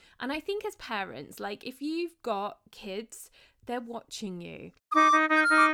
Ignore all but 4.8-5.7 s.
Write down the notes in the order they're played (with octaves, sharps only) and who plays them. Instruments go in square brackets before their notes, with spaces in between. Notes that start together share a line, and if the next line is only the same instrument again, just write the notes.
[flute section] D#6
D#4 D6
D#4
D#4 G6
F6
D#4
D6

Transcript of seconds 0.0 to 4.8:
And I think as parents, like if you've got kids they're watching you.